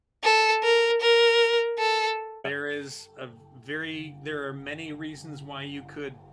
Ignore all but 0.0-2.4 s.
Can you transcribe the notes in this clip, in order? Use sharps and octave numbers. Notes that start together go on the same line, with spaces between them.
A4
A#4
A#4
A4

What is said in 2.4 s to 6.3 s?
There is a very there are many reasons why you could